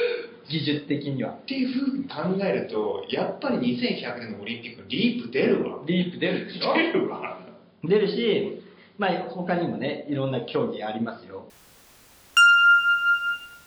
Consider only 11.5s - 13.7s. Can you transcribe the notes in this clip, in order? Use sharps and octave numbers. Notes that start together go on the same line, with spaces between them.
F6